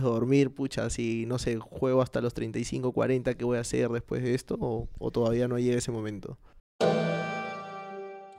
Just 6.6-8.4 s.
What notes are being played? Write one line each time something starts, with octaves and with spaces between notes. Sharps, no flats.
A2 E3 G3 G#3 G4